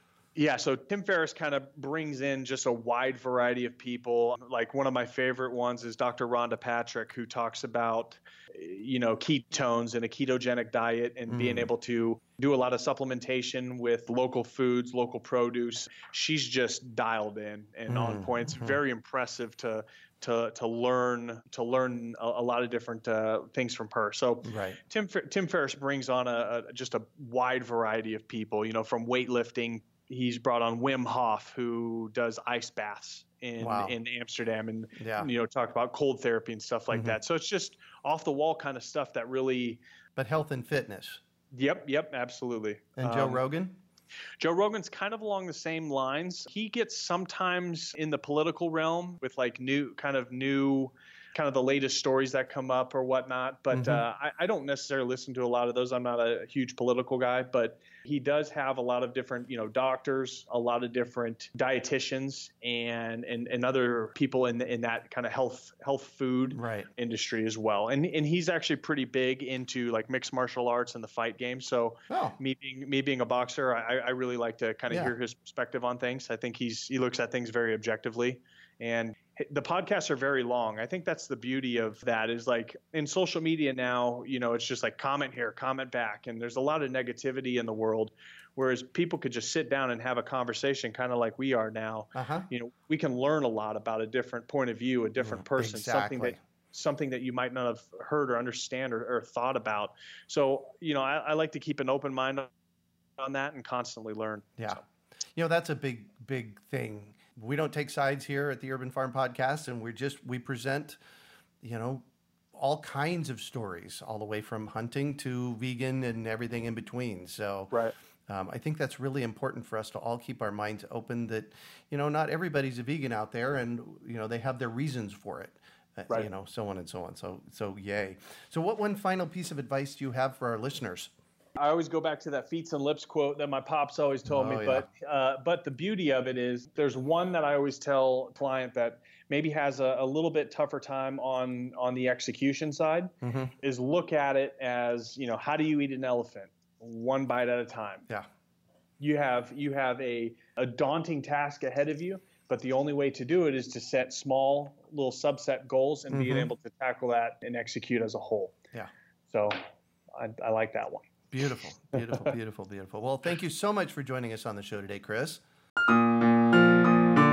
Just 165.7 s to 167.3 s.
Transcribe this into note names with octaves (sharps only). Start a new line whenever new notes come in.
F6
A#2 D#6
A#2
F3 F6
A#2 D#6
D3 D6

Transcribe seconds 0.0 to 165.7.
Yeah, so Tim Ferriss kind of brings in just a wide variety of people. Like one of my favorite ones is Dr. Rhonda Patrick, who talks about, you know, ketones and a ketogenic diet and mm. being able to do a lot of supplementation with local foods, local produce. She's just dialed in and mm. on point. It's mm-hmm. very impressive to to to learn to learn a, a lot of different uh, things from her. So right. Tim Tim Ferriss brings on a, a, just a wide variety of people. You know, from weightlifting he's brought on Wim Hof, who does ice baths in wow. in Amsterdam, and yeah. you know talk about cold therapy and stuff like mm-hmm. that. So it's just off the wall kind of stuff that really. But health and fitness. Yep, yep, absolutely. And Joe um, Rogan. Joe Rogan's kind of along the same lines. He gets sometimes in the political realm with like new kind of new kind of the latest stories that come up or whatnot. But mm-hmm. uh, I, I, don't necessarily listen to a lot of those. I'm not a huge political guy, but he does have a lot of different, you know, doctors, a lot of different dietitians, and and, and other people in in that kind of health health food right. industry as well. And and he's actually pretty big into like mixed martial arts and the fight game. So oh. me being me being a boxer, I, I really like to kind of yeah. hear his perspective on things. I think he's he looks at things very objectively and the podcasts are very long. I think that's the beauty of that is like in social media now, you know, it's just like comment here, comment back. And there's a lot of negativity in the world. Whereas people could just sit down and have a conversation kind of like we are now. Uh-huh. You know, we can learn a lot about a different point of view, a different mm, person, exactly. something that something that you might not have heard or understand or, or thought about. So, you know, I, I, like to keep an open mind on that and constantly learn. Yeah. So. You know, that's a big, big thing we don't take sides here at the Urban Farm Podcast, and we're just we present, you know, all kinds of stories, all the way from hunting to vegan and everything in between. So, right. Um, I think that's really important for us to all keep our minds open. That you know, not everybody's a vegan out there, and you know they have their reasons for it. Uh, right. You know, so on and so on. So, so yay. So, what one final piece of advice do you have for our listeners? I always go back to that feet and lips quote that my pops always told oh, me. Yeah. But uh, but the beauty of it is there's one that I always tell a client that maybe has a, a little bit tougher time on on the execution side mm-hmm. is look at it as you know how do you eat an elephant one bite at a time. Yeah. You have you have a, a daunting task ahead of you, but the only way to do it is to set small little subset goals and mm-hmm. being able to tackle that and execute as a whole. Yeah. So I, I like that one. Beautiful, beautiful, beautiful, beautiful. Well, thank you so much for joining us on the show today, Chris.